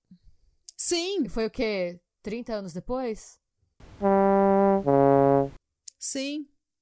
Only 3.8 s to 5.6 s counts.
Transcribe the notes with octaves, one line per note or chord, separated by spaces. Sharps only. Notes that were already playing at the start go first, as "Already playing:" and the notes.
G3
C#3